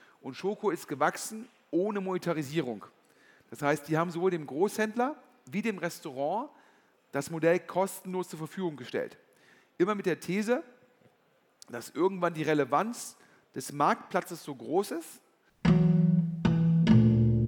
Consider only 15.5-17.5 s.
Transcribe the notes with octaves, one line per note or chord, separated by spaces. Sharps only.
E3 F#3
E3
D2 A#2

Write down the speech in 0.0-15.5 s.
Und Schoko ist gewachsen ohne Monetarisierung. Das heißt, die haben sowohl dem Großhändler wie dem Restaurant das Modell kostenlos zur Verfügung gestellt. Immer mit der These, dass irgendwann die Relevanz des Marktplatzes so groß ist,